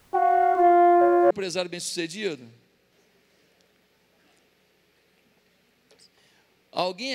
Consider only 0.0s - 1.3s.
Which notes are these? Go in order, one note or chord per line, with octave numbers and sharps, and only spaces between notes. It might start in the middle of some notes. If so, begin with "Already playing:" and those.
F#4 F5 G5
F4 F5
C#5